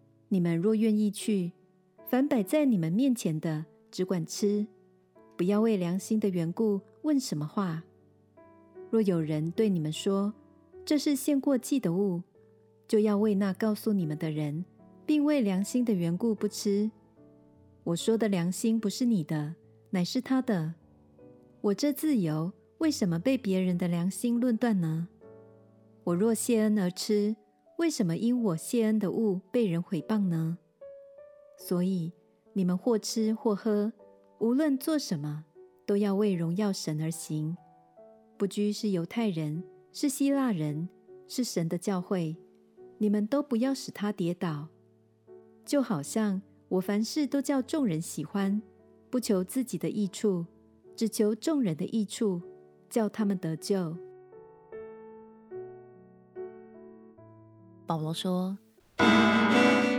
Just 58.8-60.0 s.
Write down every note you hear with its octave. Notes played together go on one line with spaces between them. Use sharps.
C2 G#2 A3 A#3 E4
B3 C#4 D4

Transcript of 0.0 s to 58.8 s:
你们若愿意去，凡摆在你们面前的，只管吃，不要为良心的缘故问什么话。若有人对你们说，这是献过祭的物，就要为那告诉你们的人，并为良心的缘故不吃。我说的良心不是你的，乃是他的。我这自由，为什么被别人的良心论断呢？我若谢恩而吃，为什么因我谢恩的物被人毁谤呢？所以你们或吃或喝，无论做什么，都要为荣耀神而行。不拘是犹太人，是希腊人，是神的教会，你们都不要使他跌倒。就好像我凡事都叫众人喜欢，不求自己的益处，只求众人的益处，叫他们得救。保罗说